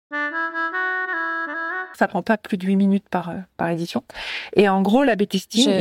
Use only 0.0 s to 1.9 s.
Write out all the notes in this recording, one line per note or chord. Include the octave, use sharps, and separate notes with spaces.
D4
E4
E4
F#4
F#4
E4
D4
E4
F#4